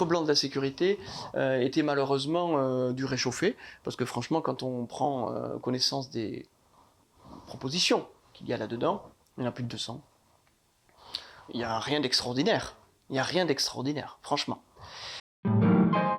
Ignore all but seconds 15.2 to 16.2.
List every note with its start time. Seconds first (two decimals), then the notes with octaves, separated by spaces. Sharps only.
15.45 A2 G3
15.62 D#3 E3 F#3 G3 A3 A#3
15.93 C5 D#5 G#5 C6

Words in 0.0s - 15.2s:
blanc de la sécurité euh, était malheureusement euh, du réchauffé, parce que franchement, quand on prend euh, connaissance des propositions qu'il y a là-dedans, il y en a plus de 200. Il n'y a rien d'extraordinaire. Il n'y a rien d'extraordinaire, franchement.